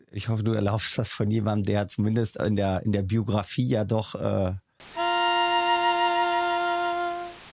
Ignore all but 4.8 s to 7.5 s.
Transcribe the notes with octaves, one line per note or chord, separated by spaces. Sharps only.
F4 A#5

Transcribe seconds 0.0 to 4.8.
ich hoffe, du erlaubst das von jemandem, der zumindest in der, in der Biografie ja doch äh,